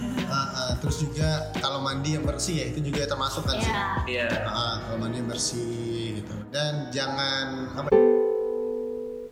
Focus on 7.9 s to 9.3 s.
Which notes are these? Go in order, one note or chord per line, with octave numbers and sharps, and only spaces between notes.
B3 G4 A4 C5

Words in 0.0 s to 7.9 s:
Ah, ah. Terus juga kalau mandi yang bersih ya itu juga termasuk kan sih. ya Iya. Ah, kalau mandi yang bersih gitu. Dan jangan apa